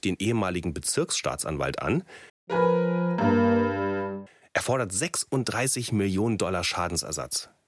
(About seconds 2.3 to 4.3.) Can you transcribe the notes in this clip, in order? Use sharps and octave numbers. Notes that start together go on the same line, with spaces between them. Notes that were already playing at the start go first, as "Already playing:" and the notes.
F3 A#4 B4 G#5
G2 A#3
G3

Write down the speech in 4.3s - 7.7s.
Er fordert 36 Millionen Dollar Schadensersatz.